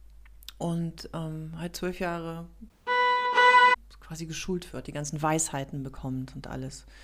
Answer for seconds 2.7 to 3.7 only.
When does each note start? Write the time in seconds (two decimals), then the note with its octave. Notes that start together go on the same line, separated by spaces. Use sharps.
2.88 B4
3.34 B4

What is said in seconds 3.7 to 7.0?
quasi geschult wird, die ganzen Weisheiten bekommt und alles.